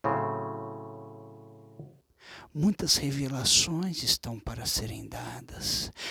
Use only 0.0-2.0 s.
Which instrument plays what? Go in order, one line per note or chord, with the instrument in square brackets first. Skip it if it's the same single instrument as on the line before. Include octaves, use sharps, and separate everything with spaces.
[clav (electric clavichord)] A2 C#3 F#3 C4